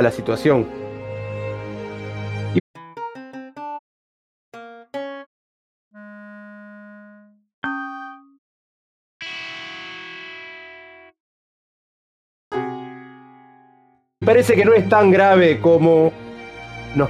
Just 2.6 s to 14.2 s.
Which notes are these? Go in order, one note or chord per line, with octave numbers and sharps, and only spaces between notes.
E3
A#4
C4
C4
D4
A#3
C#4
G#3
C#4 G5 C#6 D#6 G6
E4 F#4
C3 F#4 G#4